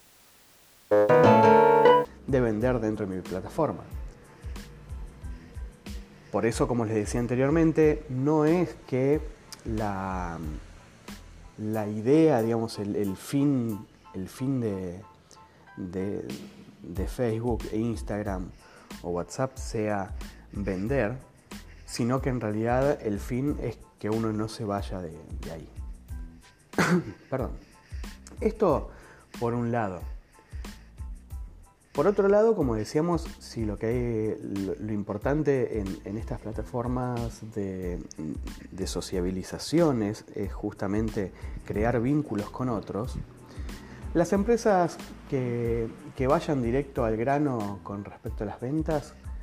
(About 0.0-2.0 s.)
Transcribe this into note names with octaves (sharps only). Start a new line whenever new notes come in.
G#2
D#3 E3 B3
A#2 A3 C#4 A4 A5
D3 A3 A#4
B4 A#5 B5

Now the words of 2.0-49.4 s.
de vender dentro de mi plataforma. Por eso, como les decía anteriormente, no es que la, la idea, digamos, el, fin, el fin de, de, Facebook e Instagram o WhatsApp sea vender, sino que en realidad el fin es que uno no se vaya de, ahí. Perdón. Esto por un lado. Por otro lado, como decíamos, si lo que hay, lo, importante en, estas plataformas de, sociabilizaciones es justamente crear vínculos con otros, las empresas que, vayan directo al grano con respecto a las ventas